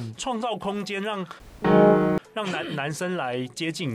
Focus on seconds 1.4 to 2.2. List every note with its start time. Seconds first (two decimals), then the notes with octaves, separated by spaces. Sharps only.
1.64 D#3 F#3 G#3